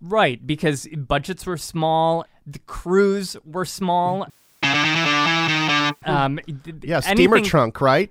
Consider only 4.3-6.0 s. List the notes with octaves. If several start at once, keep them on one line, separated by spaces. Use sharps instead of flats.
C#3
D3
D#3
E3
D3
E3
D#3
D3